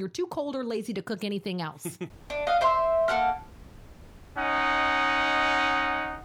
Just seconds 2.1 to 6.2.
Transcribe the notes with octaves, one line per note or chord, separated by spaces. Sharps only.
D4
D#5 F5 F#5
C5 E5 C6
A#3 A4 F#5 F6
C#4 D#4 D#5 F#5